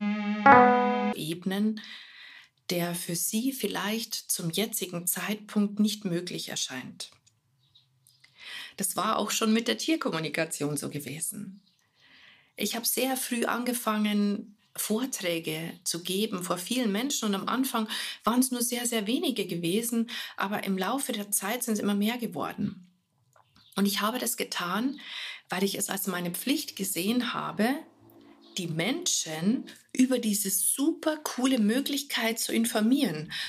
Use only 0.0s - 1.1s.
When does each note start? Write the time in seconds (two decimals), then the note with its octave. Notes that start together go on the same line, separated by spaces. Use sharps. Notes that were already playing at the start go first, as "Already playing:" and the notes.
Already playing: G#3
0.46 C#4
0.52 B3